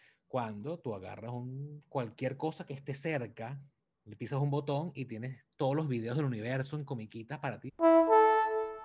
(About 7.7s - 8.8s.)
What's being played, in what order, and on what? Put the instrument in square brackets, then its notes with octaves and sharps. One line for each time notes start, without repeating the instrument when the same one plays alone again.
[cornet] E4
A4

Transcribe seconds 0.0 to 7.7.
cuando tú agarras un, cualquier cosa que esté cerca, le pisas un botón y tienes todos los videos del universo en comiquitas para ti